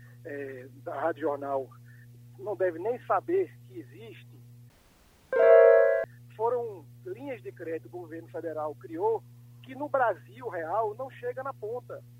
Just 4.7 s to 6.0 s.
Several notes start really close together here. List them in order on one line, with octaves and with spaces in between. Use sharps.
C5 A#4 E5 C#5